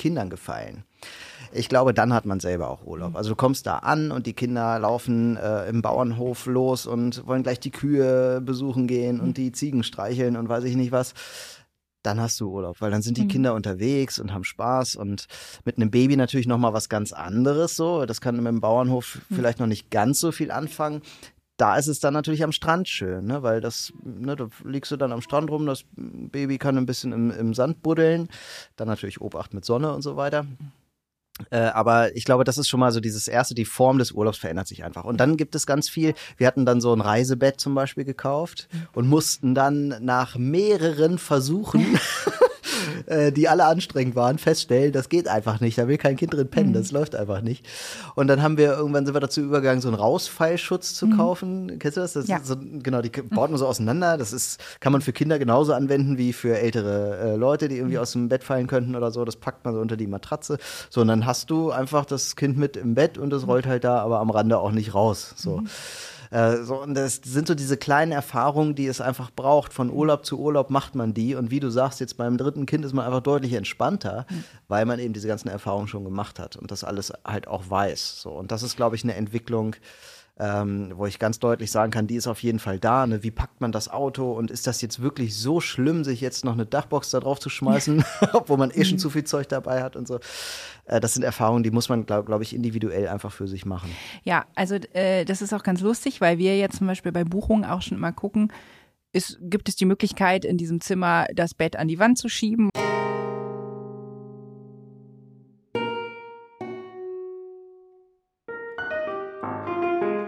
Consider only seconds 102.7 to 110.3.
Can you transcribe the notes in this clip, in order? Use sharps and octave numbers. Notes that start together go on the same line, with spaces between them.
C3 G#3 A#4
A#4
F#4
A#4
F#6
D#5
G4
G#1
F4
F4
G#3